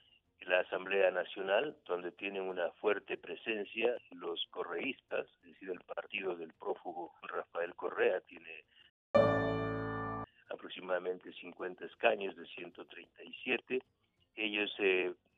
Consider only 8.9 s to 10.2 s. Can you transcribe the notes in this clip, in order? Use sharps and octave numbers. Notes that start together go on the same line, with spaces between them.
A1 A2 A3 D5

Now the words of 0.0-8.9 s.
La Asamblea Nacional, donde tienen una fuerte presencia los correístas, es decir, el partido del prófugo Rafael Correa tiene